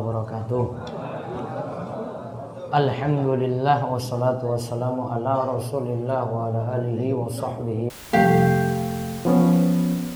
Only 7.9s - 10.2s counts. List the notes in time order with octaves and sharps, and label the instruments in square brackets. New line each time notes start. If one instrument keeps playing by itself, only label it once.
[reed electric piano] C2 F2 A3 [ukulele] G4 F5
[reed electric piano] F3 B3 C#4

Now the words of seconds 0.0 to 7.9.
wabarakatuh. Alhamdulillah wassalatu wassalamu ala Rasulillah wa ala alihi wa sahbihi